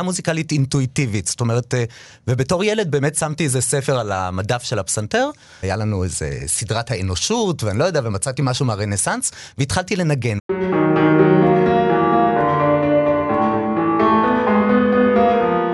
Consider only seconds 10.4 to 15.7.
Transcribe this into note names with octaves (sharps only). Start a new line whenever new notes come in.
F#3
D#3
D#3
F#3
A#3
A#3
E3
A#3
D3
D4
D4
D4
A2
A2
E3
A3
B3
G#3
B3
B3
A#3
F3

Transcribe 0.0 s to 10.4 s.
מוזיקלית אינטואיטיבית. זאת אומרת, אה, ובתור ילד באמת שמתי איזה ספר על המדף של הפסנתר, היה לנו איזה סדרת האנושות, ואני לא יודע, ומצאתי משהו מהרנסאנס, והתחלתי לנגן,